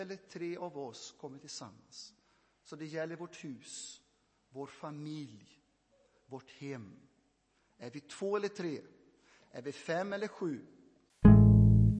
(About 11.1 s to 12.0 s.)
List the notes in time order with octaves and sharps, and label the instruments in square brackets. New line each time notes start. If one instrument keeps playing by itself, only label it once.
[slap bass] A1 A2 G#3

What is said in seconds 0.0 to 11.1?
eller tre av oss kommer tillsammans. Så det gäller vårt hus, vår familj, vårt hem. Är vi två eller tre? Är vi fem eller sju?